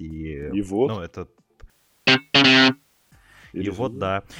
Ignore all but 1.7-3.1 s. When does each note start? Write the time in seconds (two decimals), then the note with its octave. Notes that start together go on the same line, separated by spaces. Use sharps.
2.08 C3
2.35 C#3
2.44 C3